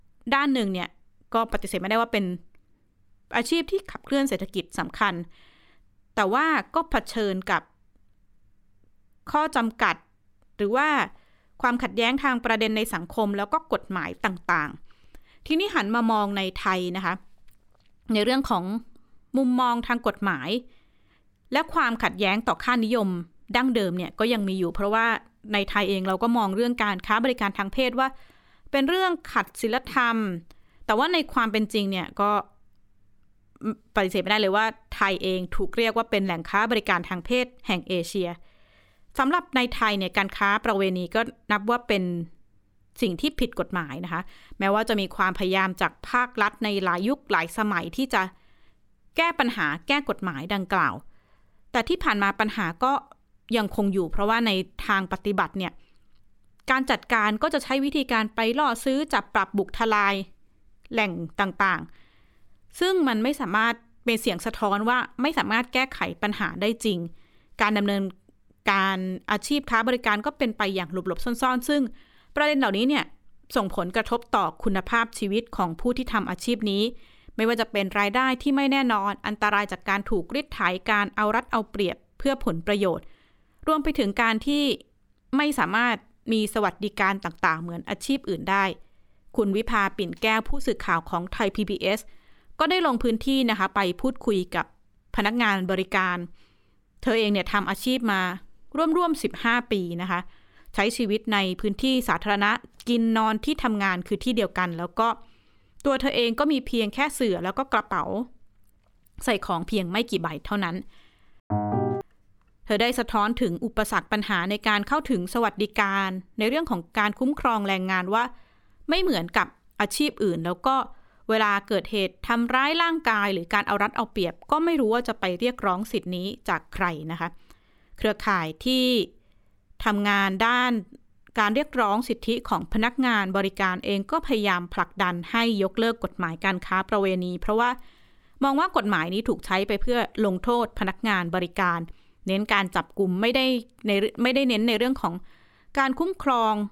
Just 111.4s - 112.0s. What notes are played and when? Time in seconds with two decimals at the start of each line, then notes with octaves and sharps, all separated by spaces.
111.50 G#2
111.72 B2 G4